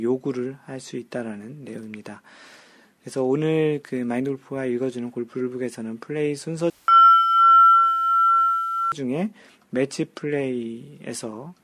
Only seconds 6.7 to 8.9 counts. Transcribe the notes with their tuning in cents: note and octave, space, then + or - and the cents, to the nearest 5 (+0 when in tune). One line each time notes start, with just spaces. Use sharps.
E6 +45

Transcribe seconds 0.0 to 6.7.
요구를 할수 있다라는 내용입니다. 그래서 오늘 그 마인드 골프가 읽어주는 골프 룰북에서는 플레이 순서